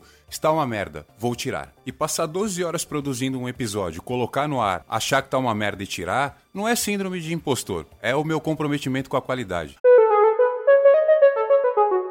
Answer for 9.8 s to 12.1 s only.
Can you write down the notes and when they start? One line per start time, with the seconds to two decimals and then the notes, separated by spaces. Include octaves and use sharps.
9.84 B4
9.98 A4
10.10 G#4
10.24 A4
10.39 B4
10.67 C#5
10.85 C#5
10.94 D#5
11.08 D#5
11.22 C#5
11.36 A4
11.50 C#5
11.64 B4
11.77 G#4
11.91 F#4